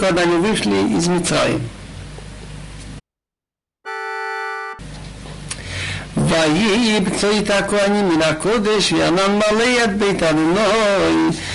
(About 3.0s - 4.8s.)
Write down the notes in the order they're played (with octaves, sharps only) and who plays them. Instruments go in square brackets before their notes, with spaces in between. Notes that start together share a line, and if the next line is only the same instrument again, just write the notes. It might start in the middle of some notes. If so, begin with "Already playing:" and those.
[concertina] G4 A4 D6 F#6